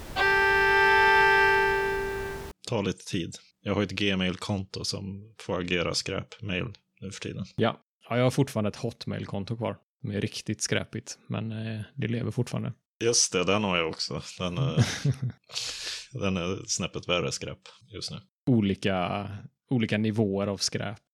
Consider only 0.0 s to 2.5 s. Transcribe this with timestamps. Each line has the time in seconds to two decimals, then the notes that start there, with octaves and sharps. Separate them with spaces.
0.16 G4 A4